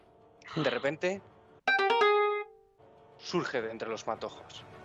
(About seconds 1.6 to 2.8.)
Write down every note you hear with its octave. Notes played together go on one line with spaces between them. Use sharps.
G5
G4
A#4
G#4